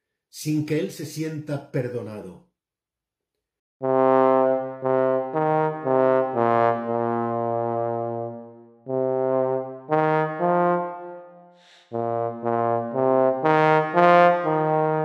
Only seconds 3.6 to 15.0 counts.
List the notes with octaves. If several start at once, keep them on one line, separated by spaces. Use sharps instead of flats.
C3
C3
D#3
C3
A#2
A#2
C3
D#3
F3
A#2
A#2
C3
D#3
F3
D#3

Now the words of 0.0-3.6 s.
sin que él se sienta perdonado.